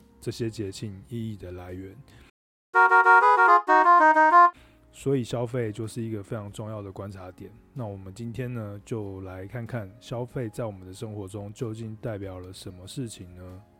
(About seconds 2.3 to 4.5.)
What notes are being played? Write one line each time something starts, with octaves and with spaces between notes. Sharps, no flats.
F#4 A#4
F#4 A#4
F#4 A#4
G#4 B4
F#4 A#4
F4 G#4
D#4 F#4
F4
D#4
D#4
F4